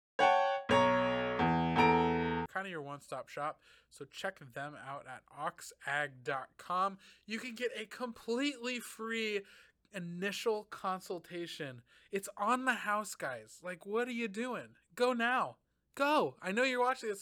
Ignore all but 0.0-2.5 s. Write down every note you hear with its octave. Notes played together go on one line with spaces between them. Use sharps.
C#5 F#5 G5 A5
B1 C#5 A#5
E2
E2 A4 A#5 D7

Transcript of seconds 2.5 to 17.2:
kind of your one stop shop. So check them out at oxag.com. You can get a completely free initial consultation. It's on the house, guys. Like, what are you doing? Go now. Go. I know you're watching this.